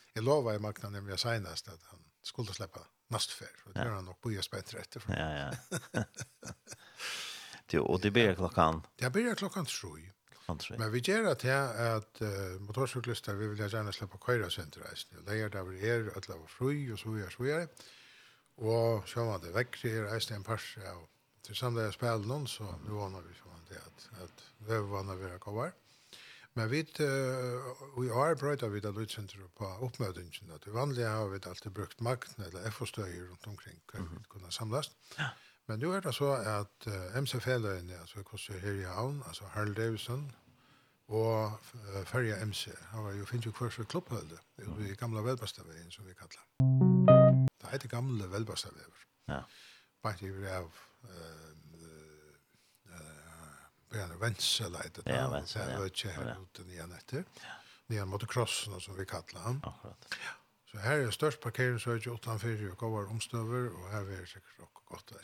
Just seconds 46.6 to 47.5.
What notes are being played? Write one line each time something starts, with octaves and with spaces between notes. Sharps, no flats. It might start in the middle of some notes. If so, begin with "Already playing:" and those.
Already playing: C3
F#3
C3 D#5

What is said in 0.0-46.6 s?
Jeg lovar i Magne nemlig senast at han skulle sleppa det nastfär. Det gör han nog på just bättre efter. Ja, ja. Jo, och det blir klockan? Det blir klockan sju. Klockan sju. Men vi gör att här att uh, motorcyklister, vi vill gärna släppa köra sen till reisen. Det är där vi är, att var fri och så vidare, så vidare. Och så var det väckre i reisen en pers. av och till samtidigt jag spelade någon så nu var vi som det att, att vi var vi vid att gå Men vi uh, i år brøyder vi da lydsenter på oppmøtingen. Det vanlige har vi alltid brukt makt eller FO-støyer rundt omkring hva vi kunne samles. Ja. Men nu er det så at uh, MC-fæløyene, altså hvordan her i havn, altså Harald Davidson og uh, Ferja MC, han var jo finnes jo hver for klubbhølde i gamla velbastaveien som vi kallar.